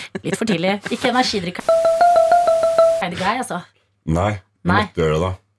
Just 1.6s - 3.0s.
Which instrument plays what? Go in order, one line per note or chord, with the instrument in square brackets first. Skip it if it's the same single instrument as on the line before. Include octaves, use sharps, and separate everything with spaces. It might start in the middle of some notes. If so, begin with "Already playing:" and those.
[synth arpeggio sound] E5
E5
F5
E5
F5
E5
E5
E5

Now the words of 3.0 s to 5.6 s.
kind of guy, altså. Nei, jeg Nei. måtte gjøre det, da.